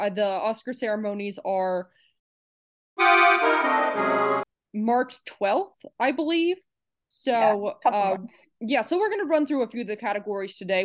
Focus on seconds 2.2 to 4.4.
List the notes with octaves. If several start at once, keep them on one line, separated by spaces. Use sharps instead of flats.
F4 G4 F#5 G5 D6 D#6
D#4 E4 A#4
A3 C4 D4 D#5
C3 F#3 G#3 C#4 G#4